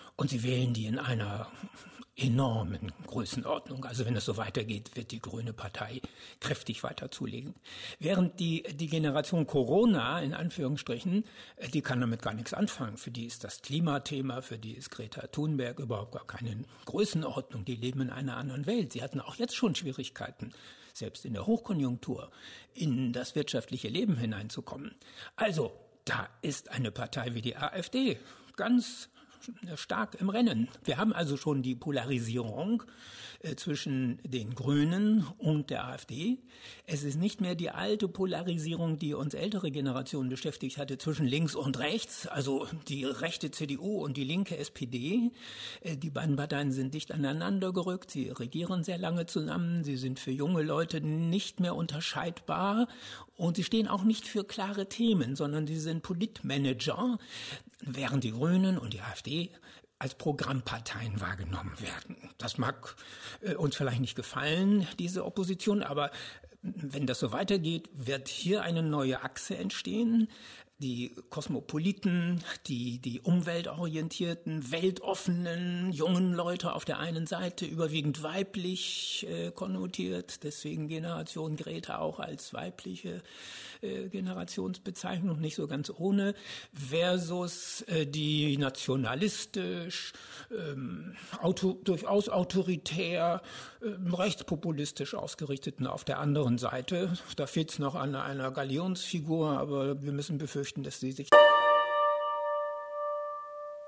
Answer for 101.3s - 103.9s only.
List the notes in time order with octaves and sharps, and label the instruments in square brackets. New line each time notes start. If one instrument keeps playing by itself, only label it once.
[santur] D5 A#5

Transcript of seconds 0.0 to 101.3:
Und Sie wählen die in einer enormen Größenordnung. Also wenn es so weitergeht, wird die Grüne Partei kräftig weiter zulegen. Während die, die Generation Corona, in Anführungsstrichen, äh, die kann damit gar nichts anfangen. Für die ist das Klimathema, für die ist Greta Thunberg überhaupt gar keine Größenordnung. Die leben in einer anderen Welt. Sie hatten auch jetzt schon Schwierigkeiten, selbst in der Hochkonjunktur, in das wirtschaftliche Leben hineinzukommen. Also, da ist eine Partei wie die AfD ganz stark im Rennen. Wir haben also schon die Polarisierung äh, zwischen den Grünen und der AfD. Es ist nicht mehr die alte Polarisierung, die uns ältere Generationen beschäftigt hatte, zwischen links und rechts, also die rechte CDU und die linke SPD. Äh, die beiden Parteien sind dicht aneinander gerückt. Sie regieren sehr lange zusammen. Sie sind für junge Leute nicht mehr unterscheidbar und sie stehen auch nicht für klare Themen, sondern sie sind Politmanager, während die Grünen und die AfD als Programmparteien wahrgenommen werden. Das mag äh, uns vielleicht nicht gefallen, diese Opposition, aber wenn das so weitergeht, wird hier eine neue Achse entstehen, die Kosmopoliten, die, die umweltorientierten, weltoffenen jungen Leute auf der einen Seite, überwiegend weiblich äh, konnotiert, deswegen Generation Greta auch als weibliche äh, Generationsbezeichnung, nicht so ganz ohne, versus äh, die nationalistisch, ähm, auto, durchaus autoritär, äh, rechtspopulistisch ausgerichteten auf der anderen Seite. Da fehlt es noch an einer Galionsfigur, aber wir müssen befürchten, befürchten, dass sie sich